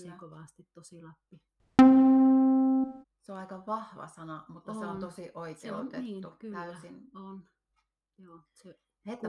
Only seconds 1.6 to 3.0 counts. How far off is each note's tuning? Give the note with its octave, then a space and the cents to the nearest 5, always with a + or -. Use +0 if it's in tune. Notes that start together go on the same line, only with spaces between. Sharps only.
C4 +15